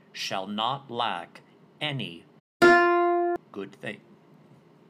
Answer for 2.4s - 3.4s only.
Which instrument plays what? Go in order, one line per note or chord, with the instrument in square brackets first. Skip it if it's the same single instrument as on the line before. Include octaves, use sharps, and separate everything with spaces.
[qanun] F4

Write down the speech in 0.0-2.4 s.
shall not lack any